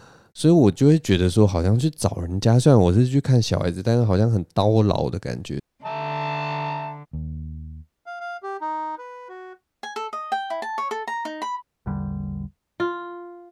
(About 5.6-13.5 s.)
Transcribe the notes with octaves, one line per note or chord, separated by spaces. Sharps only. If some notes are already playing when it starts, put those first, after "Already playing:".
D3 E5 A5 A#5
D#2
F5
F5
G4
D#4
B4
F#4
G#5
A4
D#5
G5
E4
A5
C#5
A4
A#5
D#4
B5
A#1 E2 D3 G3
F4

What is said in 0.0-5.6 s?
所以我就会觉得说，好像去找人家，虽然我是去看小孩子，但是好像很叨劳的感觉。